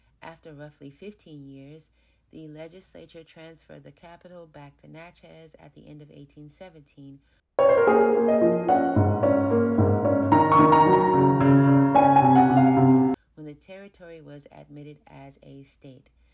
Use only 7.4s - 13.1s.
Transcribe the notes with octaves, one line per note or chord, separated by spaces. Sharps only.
C#5
C5
A#4
A#3 G#4
A#3
D#5
F3
C#4 F#5
G#2
C#4
A#3
G#2
C#4
D#3 A#5
C#6
D#3
A#5
F#3
A#5
C#3
C#3
C#3
C#4 G#5
G#5
C3
F#5
C3
F5
C3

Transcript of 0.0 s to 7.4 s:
After roughly 15 years, the legislature transferred the capital back to Natchez at the end of 1817